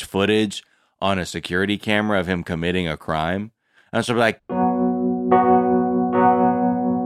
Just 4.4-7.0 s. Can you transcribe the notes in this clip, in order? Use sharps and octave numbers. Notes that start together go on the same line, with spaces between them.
F#3 B3 F#4
F#3 B3 F#4
F#3 B3 F#4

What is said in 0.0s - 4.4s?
footage on a security camera of him committing a crime. And she'll be like,